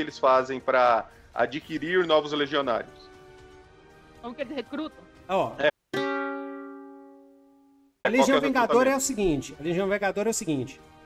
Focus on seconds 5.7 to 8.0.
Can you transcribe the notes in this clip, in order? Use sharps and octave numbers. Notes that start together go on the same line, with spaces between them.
C#4 G4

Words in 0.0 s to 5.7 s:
eles fazem pra adquirir novos legionários? Como que eles recrutam? Ó, É,